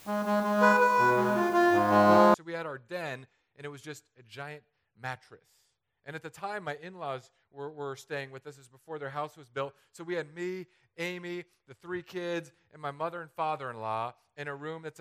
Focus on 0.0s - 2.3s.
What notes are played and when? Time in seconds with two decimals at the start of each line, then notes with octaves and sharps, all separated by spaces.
0.07 G#3
0.25 G#3
0.43 G#3
0.61 B4
0.80 B4
0.99 B2
1.16 G#3
1.35 F4
1.53 F4
1.71 G#2
1.90 G#3
2.08 F3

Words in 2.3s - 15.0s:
So we had our den, and it was just a giant mattress. And at the time, my in laws were, were staying with us. This was before their house was built. So we had me, Amy, the three kids, and my mother and father in law in a room that's